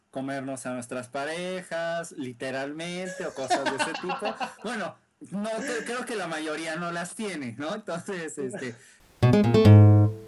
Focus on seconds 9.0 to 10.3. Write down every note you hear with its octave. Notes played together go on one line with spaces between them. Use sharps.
B2
G#3
A#2
A3
G#2